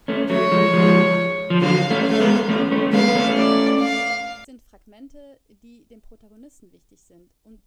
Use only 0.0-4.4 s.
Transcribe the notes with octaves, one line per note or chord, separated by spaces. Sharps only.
A3 C#4
F#3 A3 C#5
F3 G#3
F3 G#3
F3
D3 F#3 F5
A3 C#4
F5
A3
G#3 B3
A3 C#4
A3 C#4
A3
G#3 B3 F5
B3
A3 C#4
D5
F5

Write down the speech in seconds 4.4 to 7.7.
sind Fragmente, die dem Protagonisten wichtig sind. Und